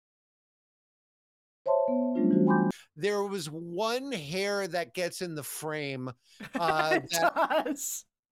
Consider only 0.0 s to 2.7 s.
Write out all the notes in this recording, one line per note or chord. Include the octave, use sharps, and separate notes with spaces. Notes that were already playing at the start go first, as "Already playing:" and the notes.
C5 C#5 E5 A5 C6
B3
F#3 G3 A3 C#4 D4 F4
E3 G3 C#4 F#4 C5
G5 G#5 B5 C6 D6 G6